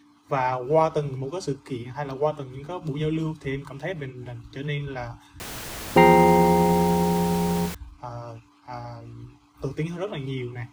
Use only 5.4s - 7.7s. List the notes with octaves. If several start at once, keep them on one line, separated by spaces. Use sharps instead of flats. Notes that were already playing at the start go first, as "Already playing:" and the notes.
E2 F3 G#4 G5 A#5 C7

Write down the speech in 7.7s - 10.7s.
à, à, tự tin hơn rất là nhiều nè.